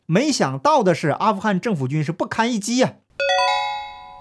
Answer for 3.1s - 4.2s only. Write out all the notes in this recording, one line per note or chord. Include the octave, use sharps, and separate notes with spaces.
C#5
F#5
B5
G#5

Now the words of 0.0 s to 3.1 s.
没想到的是，阿富汗政府军是不堪一击呀！